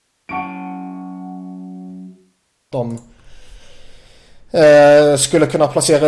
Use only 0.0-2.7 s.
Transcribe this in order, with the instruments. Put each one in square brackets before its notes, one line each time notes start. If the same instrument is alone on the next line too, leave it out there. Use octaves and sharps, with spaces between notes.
[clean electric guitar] F#2 C#4 A5 [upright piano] F#5 C#6 D7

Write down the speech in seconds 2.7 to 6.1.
de eh, skulle kunna placera